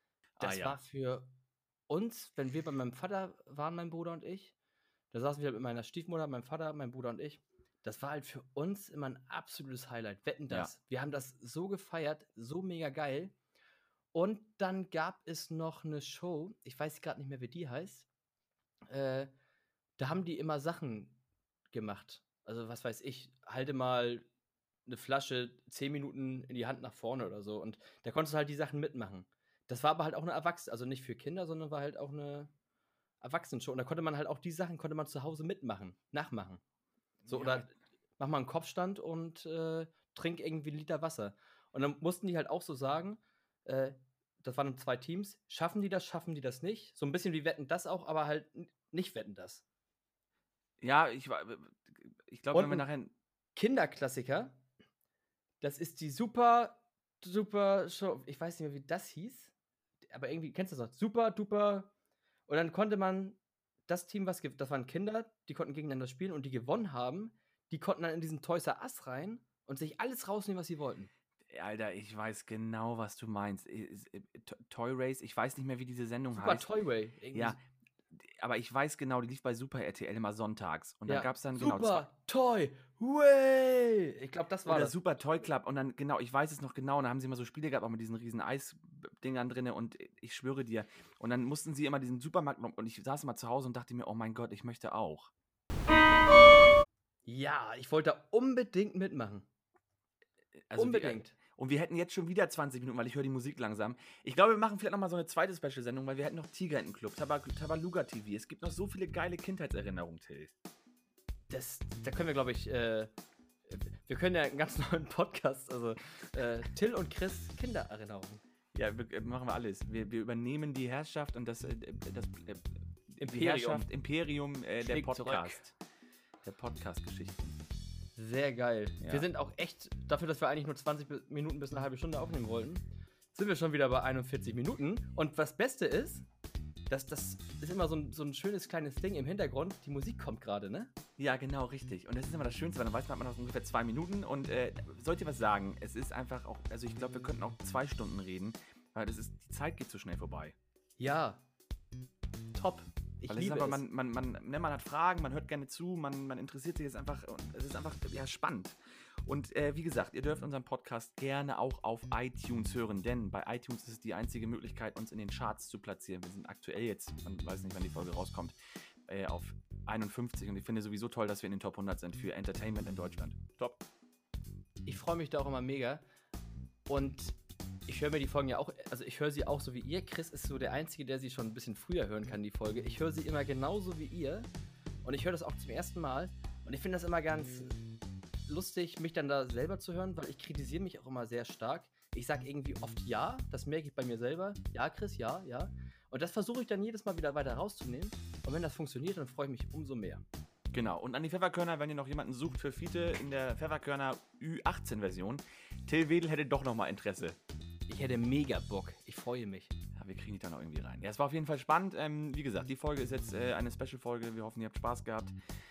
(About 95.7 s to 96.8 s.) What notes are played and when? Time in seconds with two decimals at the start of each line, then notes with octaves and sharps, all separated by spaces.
95.88 D#4 B5
96.27 D5 C#6